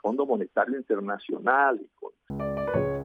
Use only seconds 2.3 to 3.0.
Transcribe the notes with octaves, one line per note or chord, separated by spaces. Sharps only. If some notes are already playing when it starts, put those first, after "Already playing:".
Already playing: C#2 C#3 G#3
D5
D5
B4
C#2 C#3 G#3 C#5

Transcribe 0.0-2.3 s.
Fondo Monetario Internacional y con